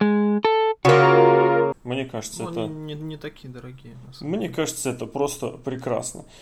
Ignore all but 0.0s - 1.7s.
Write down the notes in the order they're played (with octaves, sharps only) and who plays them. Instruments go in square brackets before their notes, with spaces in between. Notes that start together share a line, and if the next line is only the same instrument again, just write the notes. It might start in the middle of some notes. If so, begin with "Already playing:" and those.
[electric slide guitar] G#3
A4
[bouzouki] C#3 A#3 [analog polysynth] F4 A#4 [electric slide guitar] F#4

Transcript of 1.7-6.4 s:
Мне кажется, ну, это... Не, не, не такие дорогие. Мне кажется, это просто прекрасно.